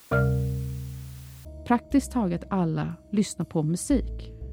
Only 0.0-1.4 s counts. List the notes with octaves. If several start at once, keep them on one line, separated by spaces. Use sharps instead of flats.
D2 C3 G3 D5 F6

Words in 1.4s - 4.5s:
praktiskt taget alla lyssnar på musik.